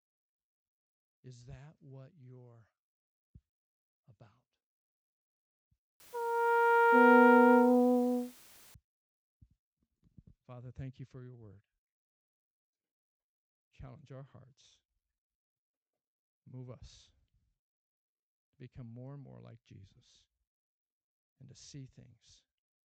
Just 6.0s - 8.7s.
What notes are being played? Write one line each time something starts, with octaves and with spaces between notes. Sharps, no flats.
A#4
B3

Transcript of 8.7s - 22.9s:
Father, thank you for your word. Challenge our hearts. Move us to become more and more like Jesus and to see things